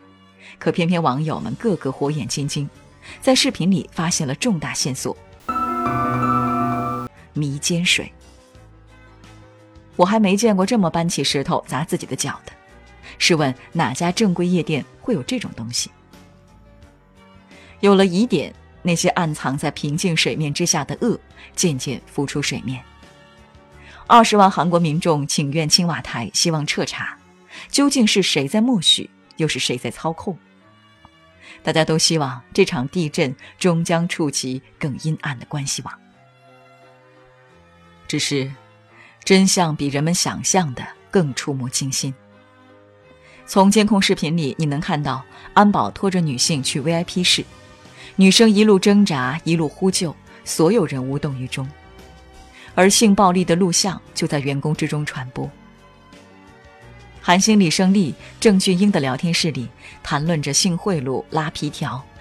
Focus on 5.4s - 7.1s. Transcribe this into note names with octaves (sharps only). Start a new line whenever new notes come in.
B3 E6
F4
B2 D6
B2
D6
B3 E6
F4
D6
B2
D6
B2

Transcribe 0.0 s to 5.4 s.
可偏偏网友们个个火眼金睛，在视频里发现了重大线索——